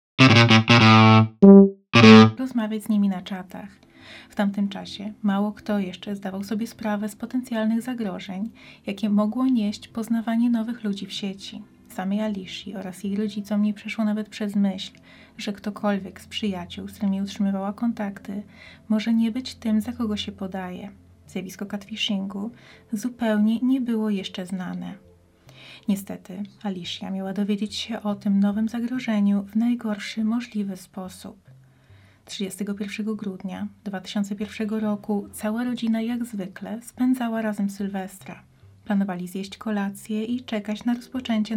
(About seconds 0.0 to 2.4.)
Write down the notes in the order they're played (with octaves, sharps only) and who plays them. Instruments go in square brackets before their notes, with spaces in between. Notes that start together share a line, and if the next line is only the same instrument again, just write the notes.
[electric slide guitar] C3
A2
A#2
A2
A#2
A2
[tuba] G3
[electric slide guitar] A#2
[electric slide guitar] A2 [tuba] A3